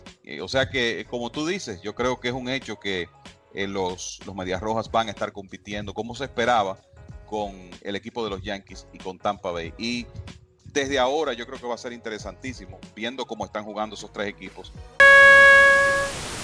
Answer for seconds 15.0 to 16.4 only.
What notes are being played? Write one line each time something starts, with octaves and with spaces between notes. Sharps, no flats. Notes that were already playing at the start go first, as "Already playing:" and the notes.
Already playing: C#5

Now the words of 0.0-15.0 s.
Eh, o sea que, como tú dices, yo creo que es un hecho que eh, los, los Medias Rojas van a estar compitiendo como se esperaba con el equipo de los Yankees y con Tampa Bay. Y desde ahora yo creo que va a ser interesantísimo, viendo cómo están jugando esos tres equipos,